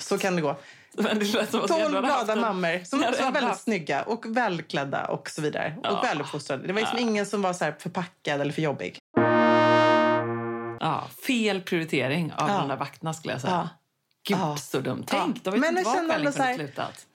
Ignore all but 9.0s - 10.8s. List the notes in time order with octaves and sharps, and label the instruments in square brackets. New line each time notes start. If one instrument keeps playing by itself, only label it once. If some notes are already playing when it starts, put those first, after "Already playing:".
[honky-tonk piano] A#2 A#3 [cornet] D#4